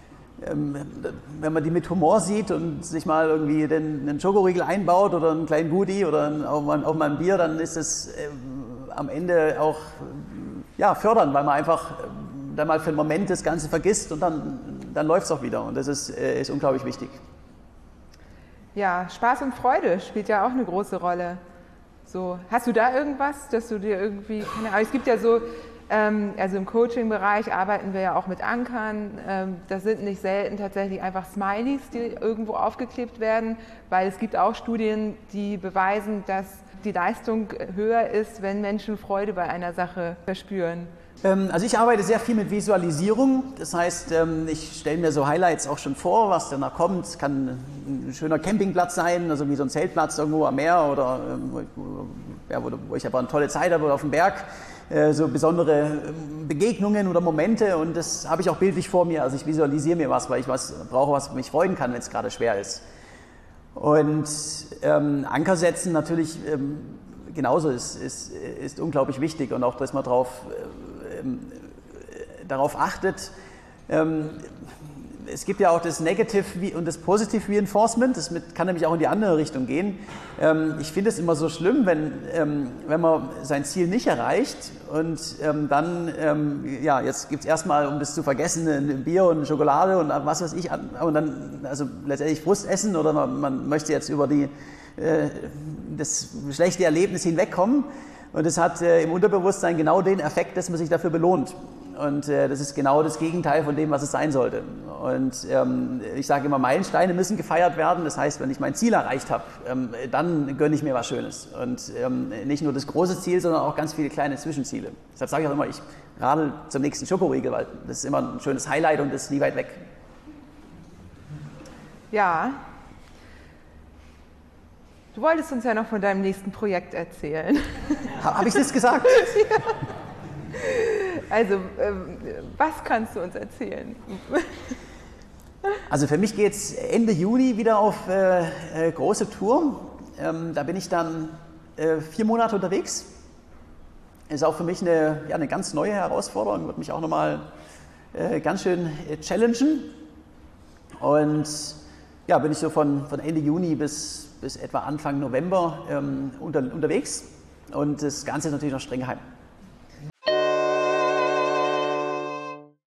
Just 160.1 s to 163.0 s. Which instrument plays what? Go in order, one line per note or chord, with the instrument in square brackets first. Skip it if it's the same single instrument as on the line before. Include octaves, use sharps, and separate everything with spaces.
[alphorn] D3 [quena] F#4 [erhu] C5 [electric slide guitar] D#5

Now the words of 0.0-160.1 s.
wenn man die mit Humor sieht und sich mal irgendwie einen Schokoriegel einbaut oder einen kleinen Goodie oder auch mal, auch mal ein Bier, dann ist es äh, am Ende auch ja, fördernd, weil man einfach äh, dann mal für einen Moment das Ganze vergisst und dann, dann läuft es auch wieder. Und das ist, äh, ist unglaublich wichtig. Ja, Spaß und Freude spielt ja auch eine große Rolle. So, hast du da irgendwas, dass du dir irgendwie, keine Ahnung, es gibt ja so ähm, also im Coaching-Bereich arbeiten wir ja auch mit Ankern. Ähm, das sind nicht selten tatsächlich einfach Smileys, die irgendwo aufgeklebt werden, weil es gibt auch Studien, die beweisen, dass die Leistung höher ist, wenn Menschen Freude bei einer Sache verspüren. Ähm, also ich arbeite sehr viel mit Visualisierung. Das heißt, ich stelle mir so Highlights auch schon vor, was danach kommt. Es kann ein schöner Campingplatz sein, also wie so ein Zeltplatz irgendwo am Meer oder wo ich aber eine tolle Zeit habe oder auf dem Berg. Äh, so besondere ähm, Begegnungen oder Momente und das habe ich auch bildlich vor mir. Also ich visualisiere mir was, weil ich was brauche, was mich freuen kann, wenn es gerade schwer ist. Und ähm, Anker setzen natürlich ähm, genauso ist, ist, ist unglaublich wichtig und auch, dass man drauf, äh, ähm, darauf achtet. Es gibt ja auch das Negative und das Positive Reinforcement, das kann nämlich auch in die andere Richtung gehen. Ähm, ich finde es immer so schlimm, wenn, ähm, wenn man sein Ziel nicht erreicht und ähm, dann, ja, jetzt gibt es erstmal, um das zu vergessen, ein Bier und Schokolade und was weiß ich, und dann also letztendlich Frust essen oder man, man möchte jetzt über die, äh, das schlechte Erlebnis hinwegkommen. Und es hat äh, im Unterbewusstsein genau den Effekt, dass man sich dafür belohnt. Und äh, das ist genau das Gegenteil von dem, was es sein sollte. Und ähm, ich sage immer, Meilensteine müssen gefeiert werden. Das heißt, wenn ich mein Ziel erreicht habe, ähm, dann gönne ich mir was Schönes. Und ähm, nicht nur das große Ziel, sondern auch ganz viele kleine Zwischenziele. Deshalb sage ich auch immer, ich radel zum nächsten Schokoriegel, weil das ist immer ein schönes Highlight und das ist nie weit weg. Ja. Du wolltest uns ja noch von deinem nächsten Projekt erzählen. Habe ich das gesagt? ja. Also, ähm, was kannst du uns erzählen? Also für mich geht es Ende Juni wieder auf äh, äh, große Tour. Ähm, da bin ich dann äh, vier Monate unterwegs. Ist auch für mich eine, ja, eine ganz neue Herausforderung, wird mich auch nochmal äh, ganz schön äh, challengen. Und ja, bin ich so von, von Ende Juni bis, bis etwa Anfang November ähm, unter, unterwegs und das Ganze ist natürlich noch streng geheim.